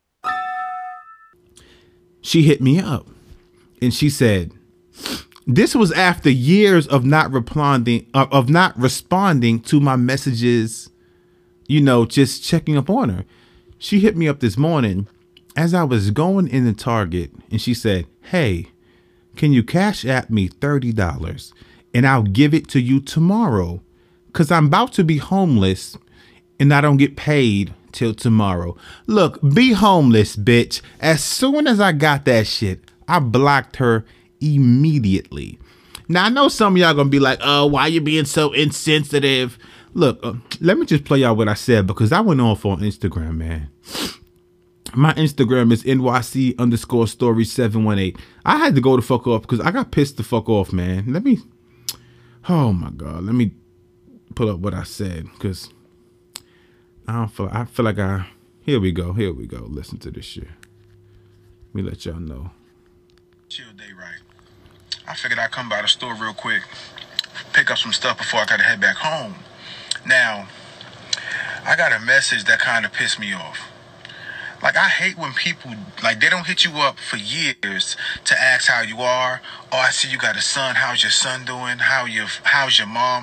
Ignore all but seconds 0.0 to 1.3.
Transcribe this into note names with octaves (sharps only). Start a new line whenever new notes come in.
F#5 D#6 E6 A6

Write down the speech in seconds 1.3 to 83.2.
she hit me up and she said, this was after years of not responding of, of not responding to my messages, you know, just checking up on her. She hit me up this morning as I was going in the Target and she said, Hey, can you Cash App me $30 and I'll give it to you tomorrow? Cause I'm about to be homeless and I don't get paid till tomorrow. Look, be homeless, bitch. As soon as I got that shit, I blocked her immediately. Now I know some of y'all gonna be like, "Oh, why you being so insensitive?" Look, uh, let me just play out what I said because I went off on Instagram, man. My Instagram is NYC underscore story 718. I had to go the fuck off because I got pissed the fuck off, man. Let me, oh my God, let me pull up what I said because I don't feel. I feel like I. Here we go. Here we go. Listen to this shit. Let me let y'all know. Chill day, right? I figured I'd come by the store real quick, pick up some stuff before I gotta head back home. Now, I got a message that kind of pissed me off. Like I hate when people like they don't hit you up for years to ask how you are. Oh, I see you got a son. How's your son doing? How your how's your mom?